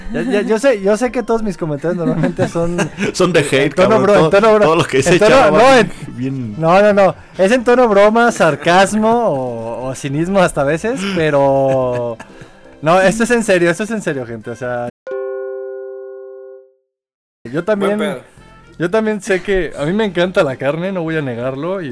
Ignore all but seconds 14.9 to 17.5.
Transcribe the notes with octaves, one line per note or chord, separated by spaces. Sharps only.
G4 C5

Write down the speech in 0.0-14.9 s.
ya- ya- yo sé, yo sé que todos mis comentarios normalmente son. Son de hate, En tono cabrón, bro- en todo, tono bro- todo lo que en tono- no, en- bien... No, no, no. Es en tono broma, sarcasmo o, o cinismo hasta a veces, pero. No, esto es en serio, esto es en serio, gente. O sea,